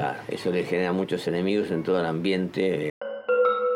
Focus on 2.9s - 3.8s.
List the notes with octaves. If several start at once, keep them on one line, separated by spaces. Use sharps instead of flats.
C#5
B4
E6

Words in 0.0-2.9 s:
Claro, eso le genera muchos enemigos en todo el ambiente.